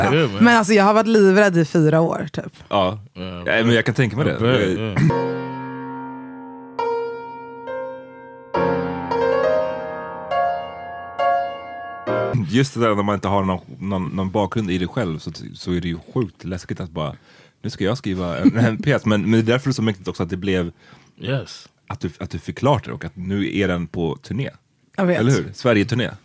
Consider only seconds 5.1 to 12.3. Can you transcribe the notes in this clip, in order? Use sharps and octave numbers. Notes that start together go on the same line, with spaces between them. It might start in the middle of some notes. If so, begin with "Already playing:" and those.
Already playing: C3 F3 C4 A#4 C#5
A#4
C5
F2 C#3 F3 C4 A#4 C#5
A#4
C5
C#5
C5 D#5
C#5 F5
C#5 F5
A#2 G3 A#3 C5 D#5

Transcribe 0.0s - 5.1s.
Ja, då. men- alltså, jag har varit livrädd i fyra år. Typ. ja. ja, men jag kan tänka mig det.